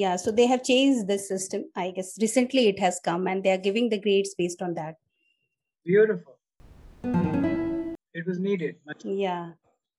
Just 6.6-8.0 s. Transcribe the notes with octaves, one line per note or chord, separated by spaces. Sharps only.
B3
F3
D#3
C#4
E4